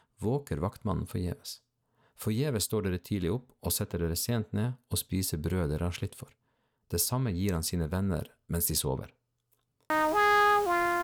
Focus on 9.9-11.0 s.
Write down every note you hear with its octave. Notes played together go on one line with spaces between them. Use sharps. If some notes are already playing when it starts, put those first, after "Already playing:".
Already playing: D#4
G#4
F4